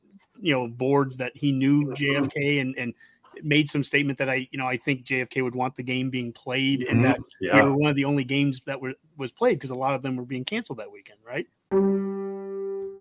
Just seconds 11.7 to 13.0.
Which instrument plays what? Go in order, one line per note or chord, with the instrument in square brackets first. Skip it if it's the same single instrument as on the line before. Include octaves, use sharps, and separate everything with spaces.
[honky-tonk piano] G3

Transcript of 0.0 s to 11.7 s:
you know boards that he knew JFK and and made some statement that I, you know, I think JFK would want the game being played, and mm-hmm. that yeah. we were one of the only games that were was played because a lot of them were being canceled that weekend, right?